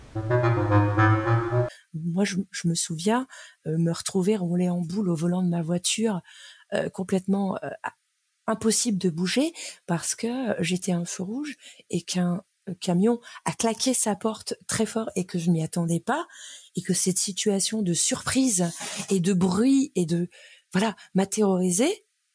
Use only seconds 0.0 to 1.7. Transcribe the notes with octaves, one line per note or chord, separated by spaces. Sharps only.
A2
B2
A#2
G#2
G#2
A2
A#2
B2